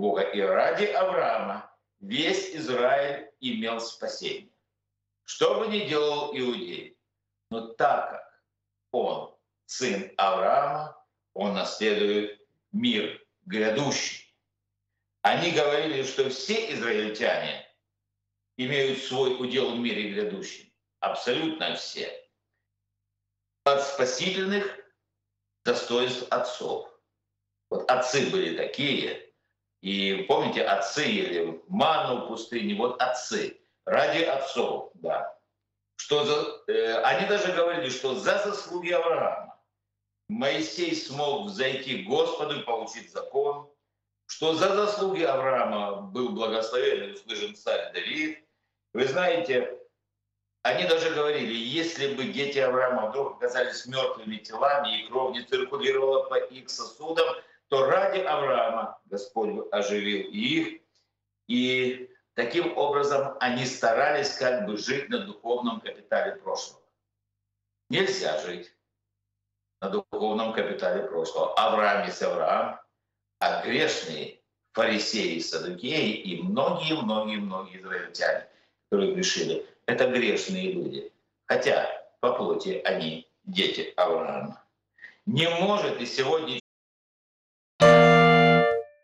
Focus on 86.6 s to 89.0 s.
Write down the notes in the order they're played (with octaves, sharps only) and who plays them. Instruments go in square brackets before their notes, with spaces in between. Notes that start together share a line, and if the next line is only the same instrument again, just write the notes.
[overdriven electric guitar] E2 [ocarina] A#4 [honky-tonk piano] D5 [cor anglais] F5